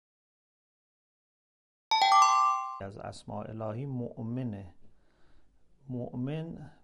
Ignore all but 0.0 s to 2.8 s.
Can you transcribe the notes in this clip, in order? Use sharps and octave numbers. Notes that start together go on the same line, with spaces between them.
A5
G5
D6
C6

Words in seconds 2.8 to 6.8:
از اسماء الهی مؤمنه. مؤمن